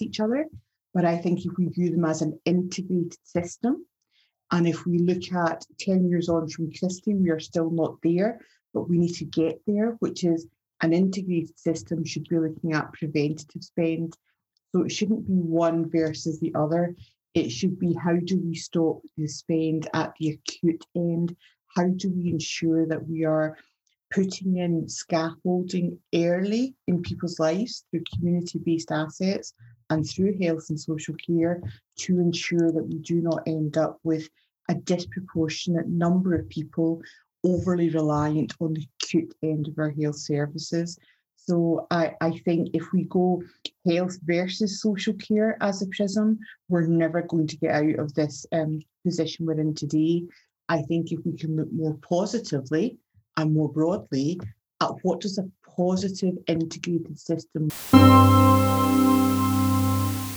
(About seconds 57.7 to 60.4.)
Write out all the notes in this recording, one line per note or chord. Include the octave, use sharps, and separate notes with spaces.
G2 C4 C6 E6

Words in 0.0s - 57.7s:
each other. But I think if we view them as an integrated system, and if we look at 10 years on from Christie, we are still not there, but we need to get there, which is an integrated system should be looking at preventative spend. So it shouldn't be one versus the other. It should be how do we stop the spend at the acute end? How do we ensure that we are putting in scaffolding early in people's lives through community based assets and through health and social care to ensure that we do not end up with a disproportionate number of people overly reliant on the acute end of our health services. So I, I think if we go health versus social care as a prism, we're never going to get out of this um, position we're in today. I think if we can look more positively and more broadly at what does a positive integrated system